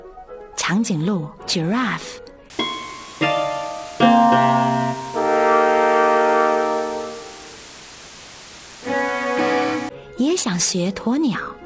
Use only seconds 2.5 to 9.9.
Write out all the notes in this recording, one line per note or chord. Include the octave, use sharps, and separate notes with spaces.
C6 C#6
D5 D#5 F5 A5
A#3 C4
C3
A#3 D#4 G4 A4
B3 C#4
D#4 F#5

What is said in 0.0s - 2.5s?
长颈鹿 Giraffe。